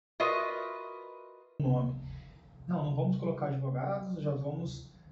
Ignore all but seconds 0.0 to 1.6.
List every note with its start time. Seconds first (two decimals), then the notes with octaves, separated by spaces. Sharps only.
0.20 F4 F#4 A#4 B4 D#5 E5